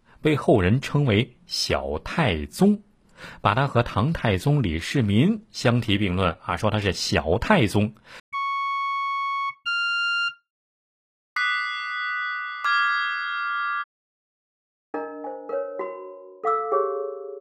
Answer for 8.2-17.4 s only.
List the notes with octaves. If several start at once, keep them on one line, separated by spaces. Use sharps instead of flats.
C#6
F6
D6 D#6 F#6 B6 C7
D6 F6 G#6
D4 A#4 D#5 A#5
C5 G#5
A#4 B4 C#5
F#4 B5
A4 F5 D6 E6
G4 G#4 C#5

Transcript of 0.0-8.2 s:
被后人称为小太宗，把他和唐太宗李世民相提并论啊，说他是小太宗。